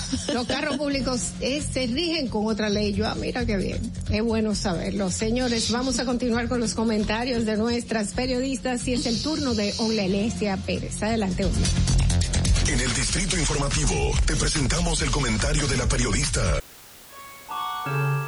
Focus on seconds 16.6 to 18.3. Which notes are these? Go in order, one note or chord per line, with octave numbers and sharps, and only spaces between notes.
C#5
F#5 A5 A#5 C#6 D6
C#3 G4 A4 F6 G#6 E7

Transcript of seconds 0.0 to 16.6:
Los carros públicos eh, se rigen con otra ley. Yo, ah, mira qué bien. Es bueno saberlo. Señores, vamos a continuar con los comentarios de nuestras periodistas y es el turno de Olenesia Pérez. Adelante. En el Distrito Informativo te presentamos el comentario de la periodista